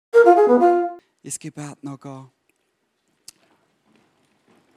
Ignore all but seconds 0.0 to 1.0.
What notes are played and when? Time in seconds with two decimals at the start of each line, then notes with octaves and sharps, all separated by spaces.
0.14 A#4
0.25 F4
0.37 G#4
0.48 B3
0.59 F4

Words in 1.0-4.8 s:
ins Gebet noch gehen.